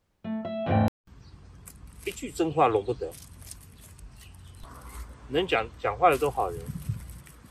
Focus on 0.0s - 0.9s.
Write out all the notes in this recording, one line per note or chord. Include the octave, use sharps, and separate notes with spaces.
A3
E5
E2 G#2 C#3 F#3 A3 G5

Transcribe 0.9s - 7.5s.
一句真话容不得，能讲讲话的都好人，